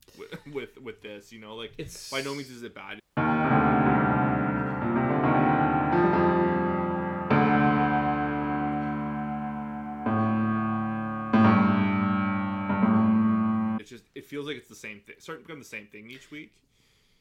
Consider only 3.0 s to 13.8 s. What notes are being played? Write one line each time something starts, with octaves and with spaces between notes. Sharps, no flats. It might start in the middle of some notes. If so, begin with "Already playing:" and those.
D#2 D#3
C3
D2 D3
C2 C3
A#2
C3
D3
D#2 D#3
F3
G3
F2 F3
D2 D3
A2
A2
G2
G2
A2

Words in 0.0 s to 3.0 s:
With, with with this, you know, like It's- by no means is it bad.